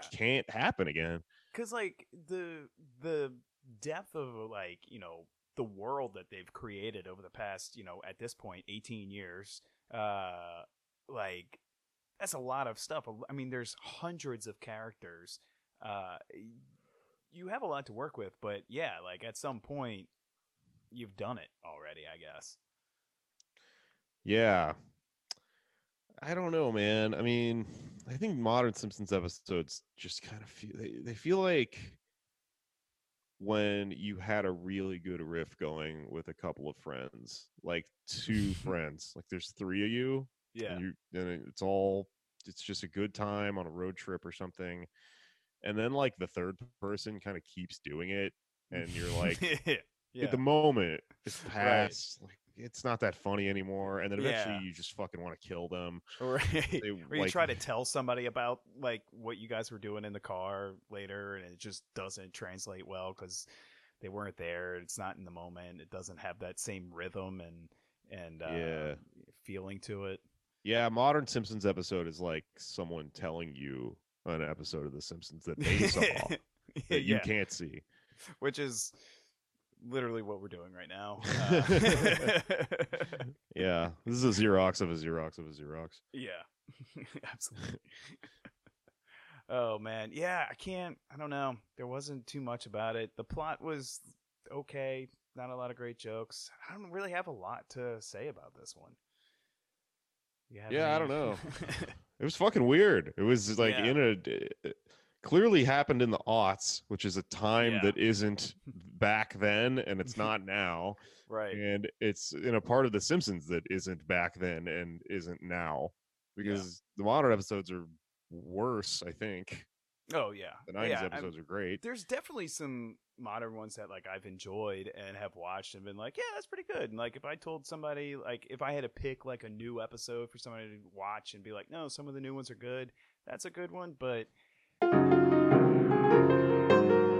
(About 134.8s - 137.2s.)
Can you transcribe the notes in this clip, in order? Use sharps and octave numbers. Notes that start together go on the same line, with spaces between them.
F4
F#2 C#3 F#3 D#4
F4
D#4
C#2 C3 D#3 F#3 F4
G#4
G#4
F#2 C#3 F3 A#4
C5
A#4
G#2 F#3 C5
A#4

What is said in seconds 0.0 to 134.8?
it can't happen again. because like the the depth of like you know the world that they've created over the past you know at this point 18 years uh like that's a lot of stuff i mean there's hundreds of characters uh you have a lot to work with but yeah like at some point you've done it already i guess Yeah. I don't know, man. I mean, I think modern Simpsons episodes just kind of feel they, they feel like when you had a really good riff going with a couple of friends, like two friends, like there's three of you, yeah and you and it's all it's just a good time on a road trip or something. And then like the third person kind of keeps doing it, and you're like, yeah at the moment it's past like it's not that funny anymore and then eventually Yeah. you just fucking want to kill them Right. They, or you like- try to tell somebody about like what you guys were doing in the car later, and it just doesn't translate well because they weren't there. It's not in the moment. It doesn't have that same rhythm and and uh, Yeah. feeling to it. yeah modern simpsons episode is like someone telling you an episode of the simpsons that they saw that you can't see which is literally what we're doing right now. Uh, yeah this is a xerox of a xerox of a xerox Yeah, absolutely. oh man, yeah. I can't. I don't know. There wasn't too much about it. The plot was okay. Not a lot of great jokes. I don't really have a lot to say about this one. Yeah, Yeah, I don't know. it was fucking weird it was like Yeah. in a it clearly happened in the aughts which is a time Yeah. that isn't back then and it's not now right. and it's in a part of the simpsons that isn't back then and isn't now because the modern episodes are worse i think Oh yeah. the 90s yeah, I'm- episodes are great there's definitely some modern ones that like I've enjoyed and have watched and been like, yeah, that's pretty good. And like if I told somebody like if I had to pick like a new episode for somebody to watch and be like, no, some of the new ones are good, that's a good one, but